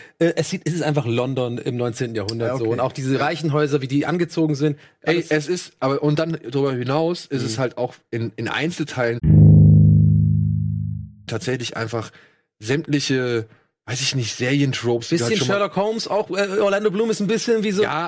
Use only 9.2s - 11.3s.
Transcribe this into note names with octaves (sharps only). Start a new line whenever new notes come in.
D#2 G#2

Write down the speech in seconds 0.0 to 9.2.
äh, es, sieht, es ist einfach London im 19. Jahrhundert Ja, okay. so. Und auch diese reichen Häuser, wie die angezogen sind. Ey, es ist, aber und dann darüber hinaus ist es halt auch in, in Einzelteilen